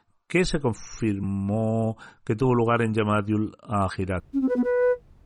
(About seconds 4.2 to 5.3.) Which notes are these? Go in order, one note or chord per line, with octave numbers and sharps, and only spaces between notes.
C#4
C4
B4
B3
B4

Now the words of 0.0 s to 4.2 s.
que se confirmó que tuvo lugar en Yamadiul Ahira.